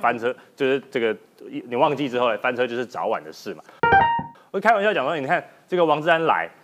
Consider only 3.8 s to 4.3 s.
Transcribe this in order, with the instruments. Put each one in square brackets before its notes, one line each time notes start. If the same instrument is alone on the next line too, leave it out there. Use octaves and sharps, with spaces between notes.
[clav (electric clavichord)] A#4
G5
A#5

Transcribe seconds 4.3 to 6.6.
我开玩笑讲说，你看。这个王志安来。